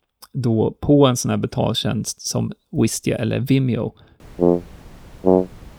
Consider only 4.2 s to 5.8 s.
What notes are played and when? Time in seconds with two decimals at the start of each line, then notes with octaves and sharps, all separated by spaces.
4.40 F2
5.25 F#2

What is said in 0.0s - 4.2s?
då på en sån här betaltjänst som Wistia eller Vimeo.